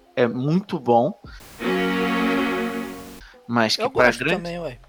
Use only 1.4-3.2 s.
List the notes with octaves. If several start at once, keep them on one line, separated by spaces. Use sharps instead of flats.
F#3 A#3 C#4